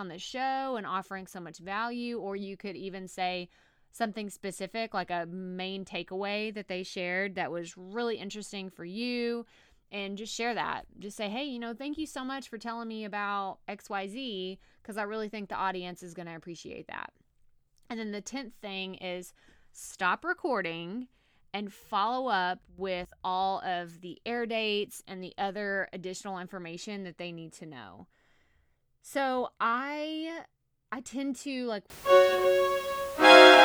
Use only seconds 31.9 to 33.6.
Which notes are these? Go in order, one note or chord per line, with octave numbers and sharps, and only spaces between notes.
F#4 C#5
C#5
D#4 F#4 C5 E5 F5 G#5